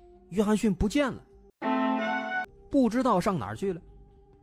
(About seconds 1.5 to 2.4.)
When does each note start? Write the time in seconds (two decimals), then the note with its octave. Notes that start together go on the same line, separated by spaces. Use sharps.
1.62 A3 C4
2.02 F#5